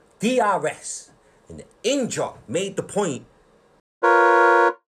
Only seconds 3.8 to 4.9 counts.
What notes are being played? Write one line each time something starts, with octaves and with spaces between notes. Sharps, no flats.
F4 A#4 B4 C#5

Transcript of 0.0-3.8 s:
DRS and Inja made the point